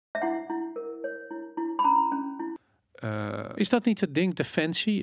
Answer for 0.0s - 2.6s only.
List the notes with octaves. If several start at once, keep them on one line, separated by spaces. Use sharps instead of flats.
E5
E4 F#5
E4
A#4
C#5
E4
E4
B5
C#4 A#5
C#4
E4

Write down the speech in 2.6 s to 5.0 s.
Eh, Is dat niet het ding, defensie?